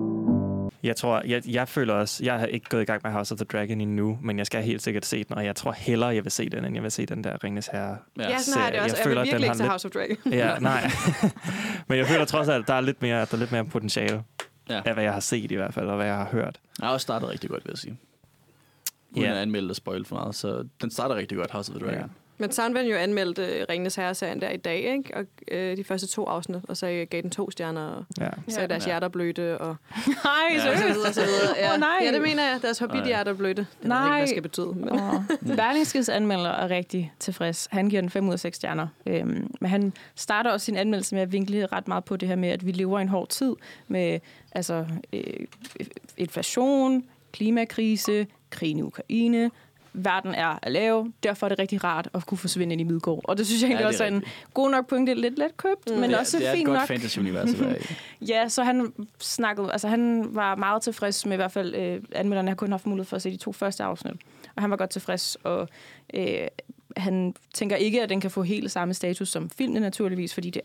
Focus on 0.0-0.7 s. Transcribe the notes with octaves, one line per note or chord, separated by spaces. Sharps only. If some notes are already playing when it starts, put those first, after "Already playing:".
Already playing: A1 A2 E3 G3
G1 G2 D3